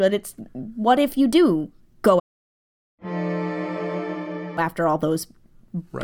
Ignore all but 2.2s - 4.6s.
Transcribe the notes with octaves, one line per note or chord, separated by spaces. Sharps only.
F3 D#4 A4 D5